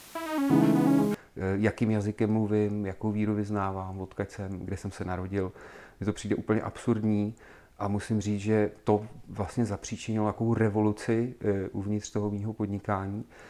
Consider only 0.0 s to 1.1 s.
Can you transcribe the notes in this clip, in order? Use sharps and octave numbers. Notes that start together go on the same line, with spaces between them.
E4
D#4
C#4
C#3 E3 G#3 B3 D#4
A3
B3
C#4
G#3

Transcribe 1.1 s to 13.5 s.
eh, jakým jazykem mluvím, jakou víru vyznávám, odkud jsem, kde jsem se narodil. Mně to přijde úplně absurdní a musím říct, že to vlastně zapříčinilo takovou revoluci eh, uvnitř toho mého podnikání,